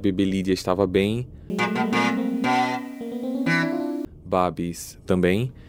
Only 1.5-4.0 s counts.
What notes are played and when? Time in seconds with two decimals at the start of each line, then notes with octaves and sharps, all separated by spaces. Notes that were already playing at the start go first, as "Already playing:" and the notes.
Already playing: F#3 G#3
1.59 A#2
1.67 A3
1.75 B2 A#3
1.83 G3 A3
1.92 A#2 A#3 C4
2.17 A#3 C4
2.43 B2 B3 C#4
3.01 A#3
3.12 B3
3.23 C4
3.35 C#4
3.46 E3 C4 D4
3.63 D4 E4
3.72 F4
3.80 D4 E4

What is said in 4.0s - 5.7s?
Babs também,